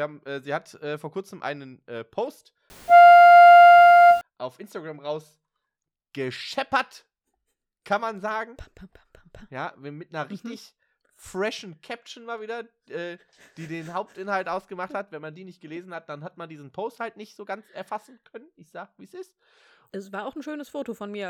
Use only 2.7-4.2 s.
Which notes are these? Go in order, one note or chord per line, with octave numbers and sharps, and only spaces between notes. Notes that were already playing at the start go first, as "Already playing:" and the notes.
F5